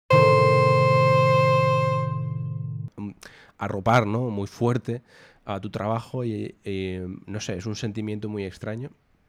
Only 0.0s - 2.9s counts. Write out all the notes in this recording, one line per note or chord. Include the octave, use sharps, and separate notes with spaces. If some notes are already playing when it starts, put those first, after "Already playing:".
A2 C3 D#3 C5